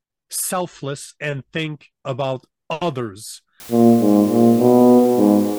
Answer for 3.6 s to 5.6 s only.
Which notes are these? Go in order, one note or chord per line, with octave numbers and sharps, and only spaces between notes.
A#2
G#2
A#2
B2
G#2